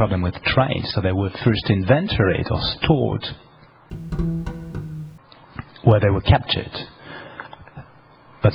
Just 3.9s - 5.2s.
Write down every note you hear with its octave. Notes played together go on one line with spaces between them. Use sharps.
E3
D#3
E3
E3
D#3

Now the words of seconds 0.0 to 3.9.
problem with trains, so they were first inventoried or stored